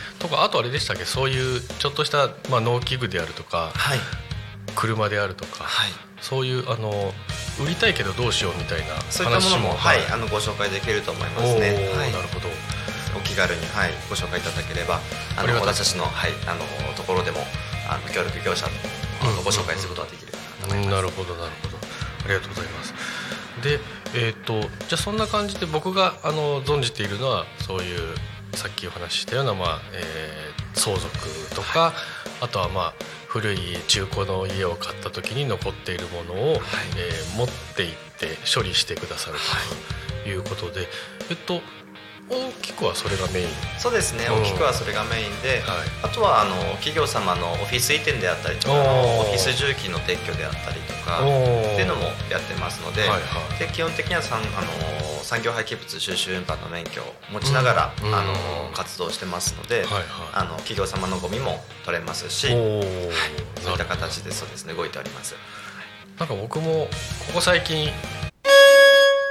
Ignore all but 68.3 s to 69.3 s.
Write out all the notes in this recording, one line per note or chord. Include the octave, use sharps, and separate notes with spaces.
C#5 G#6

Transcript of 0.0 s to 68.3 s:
とかあとあれでしたっけ？そういうちょっとした、まあ、農機具であるとか、はい、車であるとか、はい、そういうあの売りたいけどどうしようみたいなそういったものも、はい、あのご紹介できると思いますね。はい、なるほど。お気軽に、はい、ご紹介いただければあの私たちの,、はい、あのところでもあの協力業者のご紹介することができるかなと思います、うんなるほどなるほど。ありがとうございます。でえっ、とじゃあそんな感じで僕があの存じているのはそういうさっきお話ししたような、まあえー相続とか、あとはまあ古い中古の家を買った時に残っているものを、えー持って行って処理してくださるということで、えっと大きくはそれがメイン？そうですねうん。大きくはそれがメインで、はい。あとはあの企業様のオフィス移転であったりとかオフィス重機の撤去であったりとかっていうのもやってますので,、はいはい。で基本的にはさんあの産業廃棄物収集運搬の免許を持ちながら、うん。あのうん活動してますので、はいはい。あの企業様のゴミも取れますし、おー。そういった形でそうですね動いております。なんか僕もここ最近ね